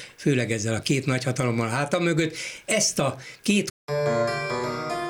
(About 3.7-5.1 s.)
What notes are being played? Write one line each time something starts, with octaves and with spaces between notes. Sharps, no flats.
D3
A#2
G4
B2
D#3
F4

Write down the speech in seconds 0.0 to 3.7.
főleg ezzel a két nagy hatalommal háta mögött, ezt a két